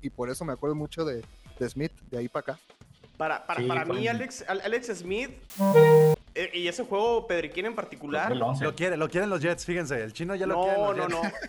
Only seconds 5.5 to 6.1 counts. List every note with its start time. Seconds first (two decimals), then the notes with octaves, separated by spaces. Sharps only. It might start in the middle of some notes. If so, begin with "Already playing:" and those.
5.58 G3
5.74 D#3 A#4